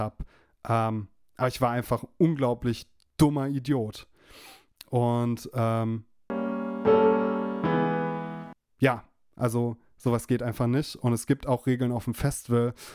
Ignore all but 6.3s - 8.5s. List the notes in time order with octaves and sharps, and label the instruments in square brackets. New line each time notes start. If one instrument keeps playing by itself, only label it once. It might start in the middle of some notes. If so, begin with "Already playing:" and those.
Already playing: [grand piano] G3 A#3 C#4
[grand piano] G3 A#3 C#4 [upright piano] A4
[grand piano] E3 G#3 B3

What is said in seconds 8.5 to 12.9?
ja, also sowas geht einfach nicht. Und es gibt auch Regeln auf dem Festival.